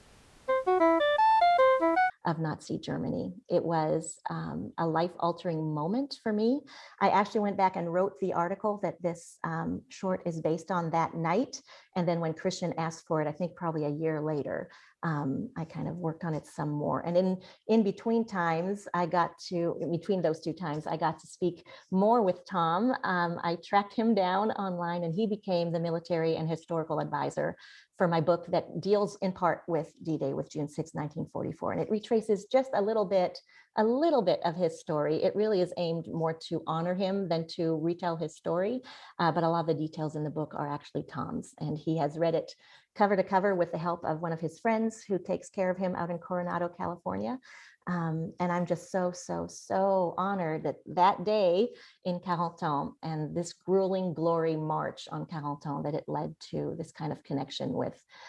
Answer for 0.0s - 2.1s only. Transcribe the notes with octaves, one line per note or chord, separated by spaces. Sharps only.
C5
F#4
E4
D5
A5
F5
C5
E4
F#5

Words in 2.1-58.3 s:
of Nazi Germany. It was um, a life altering moment for me. I actually went back and wrote the article that this um, short is based on that night. And then when Christian asked for it, I think probably a year later, um, I kind of worked on it some more. And in in between times, I got to between those two times, I got to speak more with Tom. Um, I tracked him down online, and he became the military and historical advisor for my book that deals in part with D-Day, with June 6, 1944, and it retraces just a little bit, a little bit of his story. It really is aimed more to honor him than to retell his story, uh, but a lot of the details in the book are actually Tom's, and he has read it cover to cover with the help of one of his friends who takes care of him out in Coronado, California. Um, and I'm just so, so, so honored that that day in Carentan and this grueling glory march on Carentan that it led to this kind of connection with